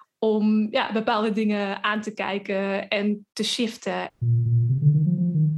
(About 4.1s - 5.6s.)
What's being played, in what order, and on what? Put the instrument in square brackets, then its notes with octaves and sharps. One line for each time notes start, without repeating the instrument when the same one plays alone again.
[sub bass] A#2
A#2
C3
D3
D#3
F3
F3
D#3